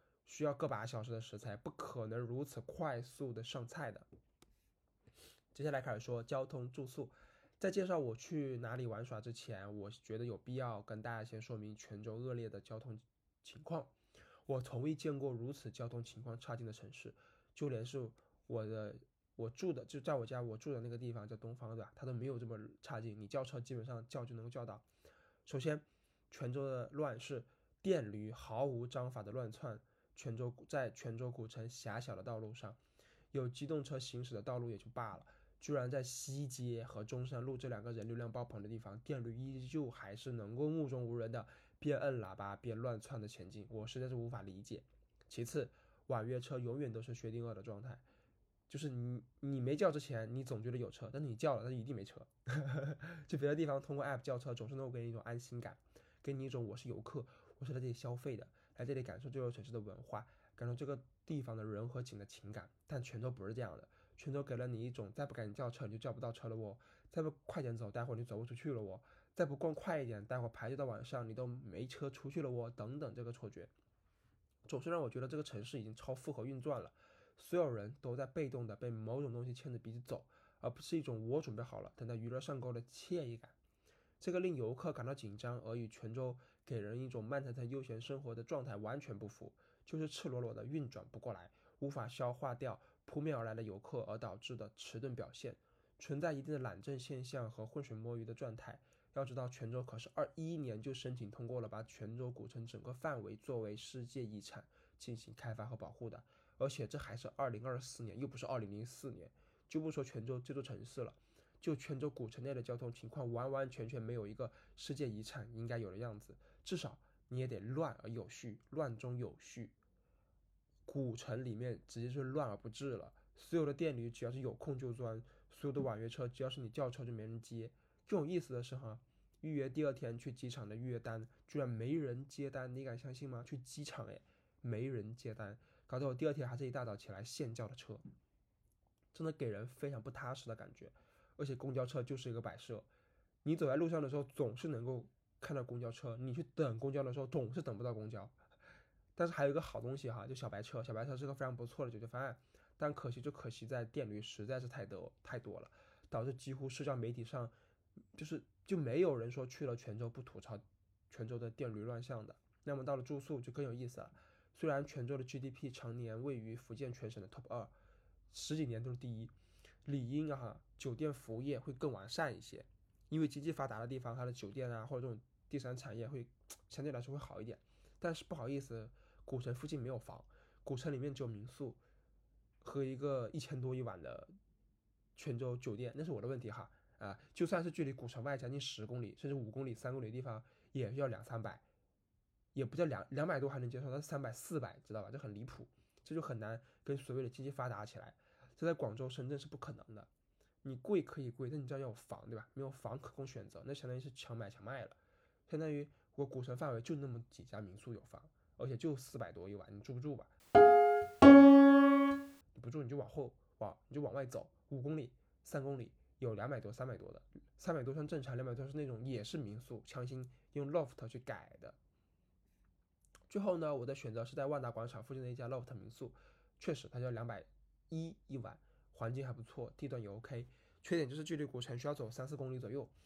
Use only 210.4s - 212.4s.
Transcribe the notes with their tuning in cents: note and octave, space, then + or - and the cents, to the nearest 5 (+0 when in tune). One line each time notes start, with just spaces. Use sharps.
G#4 +0 F5 +15
C#4 +0 C#5 +35